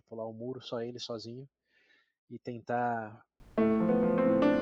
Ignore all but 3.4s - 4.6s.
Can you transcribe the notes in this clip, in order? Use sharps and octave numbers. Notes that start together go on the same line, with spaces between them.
A2 A3
F3
B3
F3
C4
A2
D4